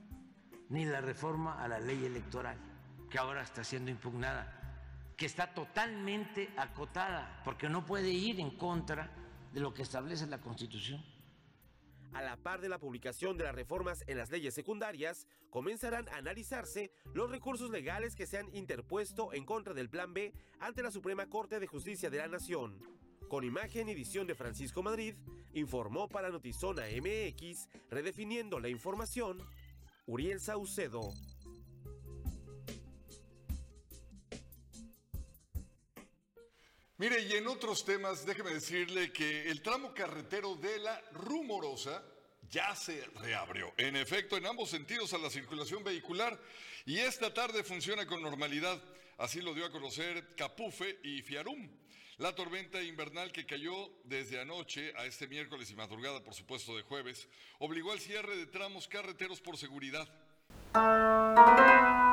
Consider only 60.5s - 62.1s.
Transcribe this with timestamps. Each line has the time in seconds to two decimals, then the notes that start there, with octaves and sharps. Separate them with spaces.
60.74 A3 A4
61.36 A#3 A#4
61.46 B3 B4
61.57 C4 C5
61.68 B3 B4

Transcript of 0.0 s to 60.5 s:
ni la reforma a la ley electoral que ahora está siendo impugnada, que está totalmente acotada, porque no puede ir en contra de lo que establece la Constitución a la par de la publicación de las reformas en las leyes secundarias, comenzarán a analizarse los recursos legales que se han interpuesto en contra del Plan B ante la Suprema Corte de Justicia de la Nación. Con imagen y edición de Francisco Madrid, informó para Notizona MX, redefiniendo la información, Uriel Saucedo. Mire, y en otros temas, déjeme decirle que el tramo carretero de la Rumorosa ya se reabrió. En efecto, en ambos sentidos a la circulación vehicular y esta tarde funciona con normalidad. Así lo dio a conocer Capufe y Fiarum. La tormenta invernal que cayó desde anoche a este miércoles y madrugada, por supuesto, de jueves, obligó al cierre de tramos carreteros por seguridad.